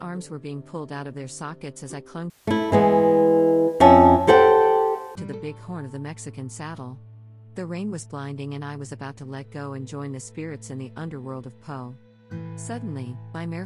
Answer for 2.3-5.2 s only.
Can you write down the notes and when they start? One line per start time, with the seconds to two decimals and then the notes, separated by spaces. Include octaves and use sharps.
2.47 A3 E4
2.72 E3 G#3 B3
3.80 F2 C#4 E5 A5
4.27 G4 A4 C5 F#5 G5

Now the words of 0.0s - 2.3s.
arms were being pulled out of their sockets as I clung